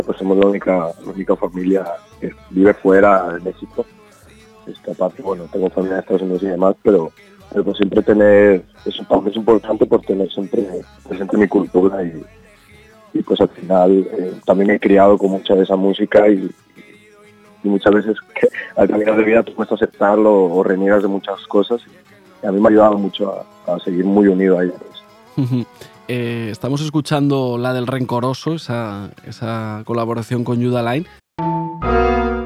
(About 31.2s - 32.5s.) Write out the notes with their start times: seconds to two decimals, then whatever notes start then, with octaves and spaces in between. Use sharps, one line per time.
31.39 E3 A5
31.82 B1 A#3 B3 F#4 B4 F5 D#6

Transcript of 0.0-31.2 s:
pues somos la única, la única familia que vive fuera de México. Esta parte, bueno, tengo familia en Estados Unidos y demás, pero, pero pues siempre tener, eso es importante por tener siempre presente mi cultura y, pues al final eh, también he criado con mucha de esa música y, muchas veces al caminar de vida tú cuesta aceptarlo o reniegas de muchas cosas y a mí me ha ayudado mucho a, a seguir muy unido a ella. Pues. Eh, estamos escuchando la del Rencoroso, esa, esa colaboración con Judah Line.